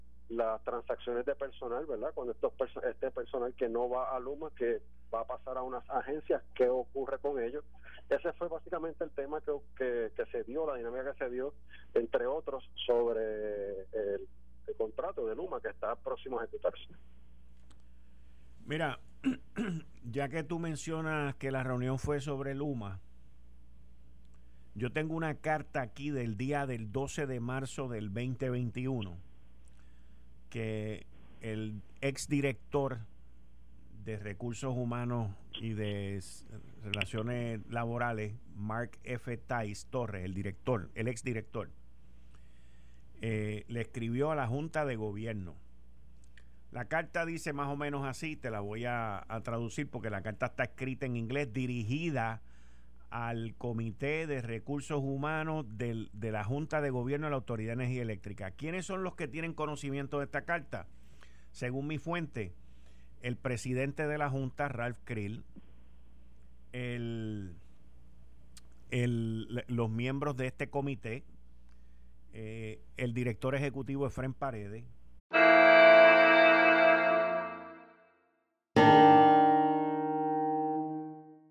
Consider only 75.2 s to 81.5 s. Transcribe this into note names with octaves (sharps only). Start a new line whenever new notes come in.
F2 A#3 E4
D#3 D4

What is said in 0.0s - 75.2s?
las transacciones de personal, ¿verdad? Cuando estos este personal que no va a Luma, que va a pasar a unas agencias, ¿qué ocurre con ellos? Ese fue básicamente el tema que, que, se dio, la dinámica que se dio, entre otros, sobre el, el contrato de Luma que está próximo a ejecutarse. Mira, ya que tú mencionas que la reunión fue sobre Luma, yo tengo una carta aquí del día del 12 de marzo del 2021 que el exdirector de Recursos Humanos y de Relaciones Laborales, Mark F. Tais Torres, el director, el exdirector, eh, le escribió a la Junta de Gobierno. La carta dice más o menos así, te la voy a, a traducir porque la carta está escrita en inglés, dirigida al Comité de Recursos Humanos de la Junta de Gobierno de la Autoridad de Energía Eléctrica. ¿Quiénes son los que tienen conocimiento de esta carta? Según mi fuente, el presidente de la Junta, Ralph Krill, el, los miembros de este comité, eh, el director ejecutivo Efren Paredes,